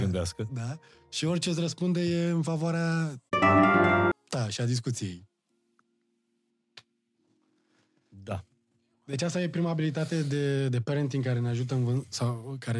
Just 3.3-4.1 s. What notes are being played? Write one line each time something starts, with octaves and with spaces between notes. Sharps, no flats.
D5
G2 E5
G2
F5
F3
A#3 F5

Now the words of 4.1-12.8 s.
ta și a discuției. Deci asta e prima abilitate de, de parenting care ne ajută în vân- sau care